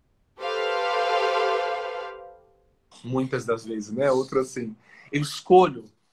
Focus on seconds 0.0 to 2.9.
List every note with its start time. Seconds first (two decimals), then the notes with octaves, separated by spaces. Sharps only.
0.40 G4 A4 B4 C5 F5